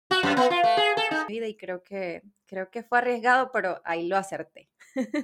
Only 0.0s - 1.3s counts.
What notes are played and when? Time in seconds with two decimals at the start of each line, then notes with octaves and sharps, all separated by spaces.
0.11 F#4
0.23 F#2
0.37 B3
0.50 F4
0.63 A3
0.77 G#4
0.97 A4
1.11 D#4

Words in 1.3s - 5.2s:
vida y creo que, creo que fue arriesgado, pero ahí lo acerté.